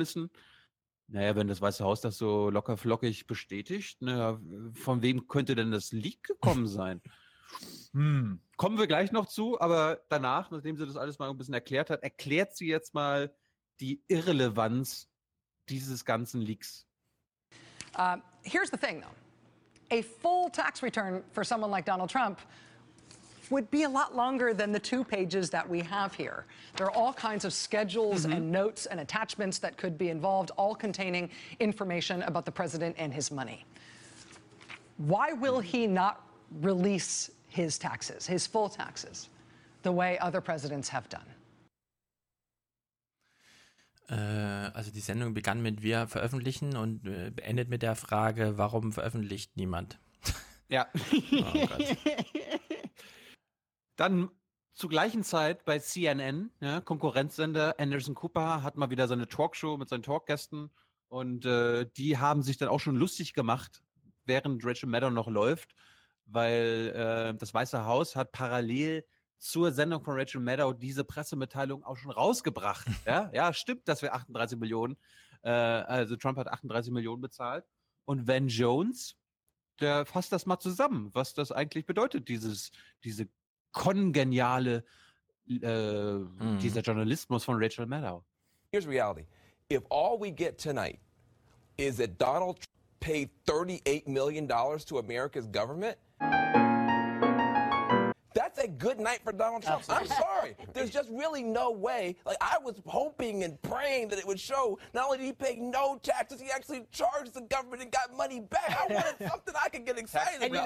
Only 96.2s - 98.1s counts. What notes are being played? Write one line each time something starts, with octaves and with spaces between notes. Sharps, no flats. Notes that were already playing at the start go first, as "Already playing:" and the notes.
Already playing: D#3 A#3 C#4 G#5
G5
A#2 A#3 C#4 G#5
A#5
B2 A#3 C#4 C#6
A#5
G#5
C#6
A#2 G3 B3 B5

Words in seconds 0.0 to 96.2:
müssen, naja, wenn das Weiße Haus das so locker flockig bestätigt, naja, von wem könnte denn das Leak gekommen sein? Hm. Kommen wir gleich noch zu, aber danach, nachdem sie das alles mal ein bisschen erklärt hat, erklärt sie jetzt mal die Irrelevanz dieses ganzen Leaks. Uh, here's the thing, though. A full tax return for someone like Donald Trump would be a lot longer than the two pages that we have here. There are all kinds of schedules mm-hmm. and notes and attachments that could be involved, all containing information about the president and his money. Why will he not release his taxes, his full taxes, the way other presidents have done? Äh, also die Sendung begann mit wir veröffentlichen und äh, beendet mit der Frage, warum veröffentlicht niemand? Ja. oh Dann zur gleichen Zeit bei CNN, ja, Konkurrenzsender, Anderson Cooper hat mal wieder seine Talkshow mit seinen Talkgästen und äh, die haben sich dann auch schon lustig gemacht, während Rachel Maddow noch läuft, weil äh, das Weiße Haus hat parallel zur Sendung von Rachel Maddow diese Pressemitteilung auch schon rausgebracht. ja, ja, stimmt, dass wir 38 Millionen, äh, also Trump hat 38 Millionen bezahlt und Van Jones, der fasst das mal zusammen, was das eigentlich bedeutet, dieses, diese kongeniale äh, mm. dieser Journalismus von Rachel Maddow. Here's reality. If all we get tonight is that Donald Trump paid $38 million to America's government,